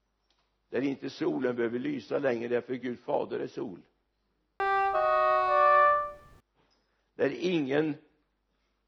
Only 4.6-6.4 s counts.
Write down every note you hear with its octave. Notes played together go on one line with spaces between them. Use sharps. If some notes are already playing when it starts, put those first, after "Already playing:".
Already playing: G4
F#4 D#5
D5